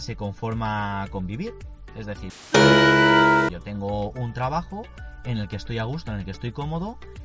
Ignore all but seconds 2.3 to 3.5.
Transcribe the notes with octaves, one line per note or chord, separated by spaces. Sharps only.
C#2 E4 A#4 F#6